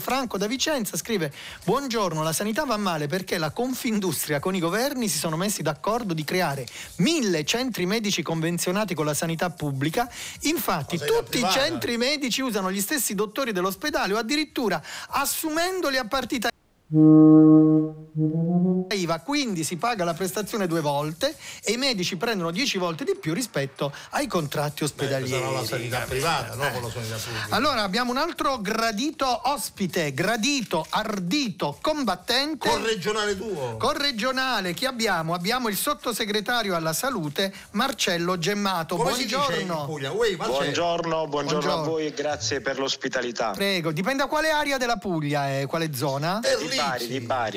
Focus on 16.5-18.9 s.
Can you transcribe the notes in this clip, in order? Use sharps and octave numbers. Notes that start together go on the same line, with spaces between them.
D#3
D#3
E3
F3
F#3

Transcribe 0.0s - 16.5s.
Franco da Vicenza scrive: Buongiorno, la sanità va male perché la Confindustria con i governi si sono messi d'accordo di creare mille centri medici convenzionati con la sanità pubblica. Infatti, tutti i centri medici usano gli stessi dottori dell'ospedale o addirittura assumendoli a partita